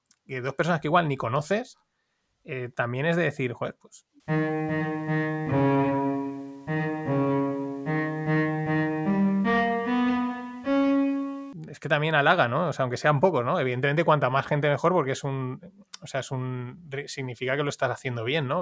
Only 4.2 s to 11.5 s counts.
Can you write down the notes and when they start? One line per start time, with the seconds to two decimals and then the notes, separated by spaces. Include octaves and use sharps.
4.29 D#3
4.69 D#3
5.08 D#3
5.48 C#3
6.68 D#3
7.06 C#3
7.86 D#3
8.26 D#3
8.67 D#3
9.06 G3
9.45 A#3
9.86 B3
10.65 C#4